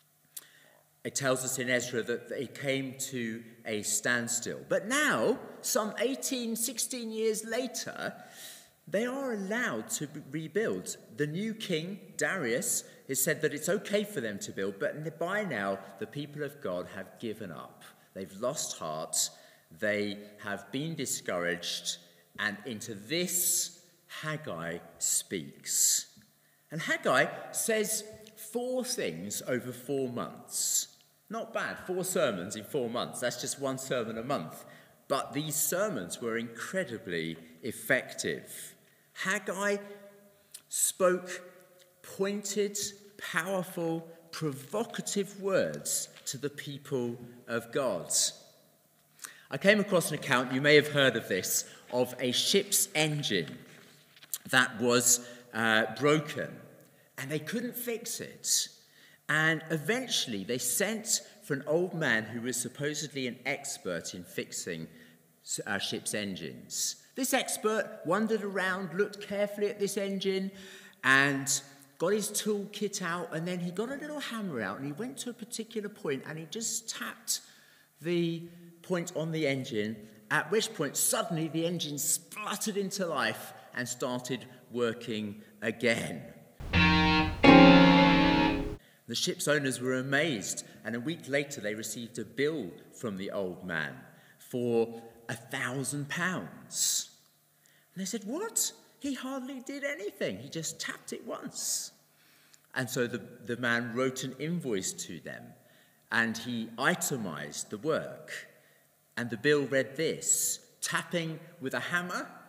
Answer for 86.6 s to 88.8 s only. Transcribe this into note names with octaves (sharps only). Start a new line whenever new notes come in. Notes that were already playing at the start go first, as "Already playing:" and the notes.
F2 D#3
D#2 D#3 F3 C4 C#4 G#4 C#5 F5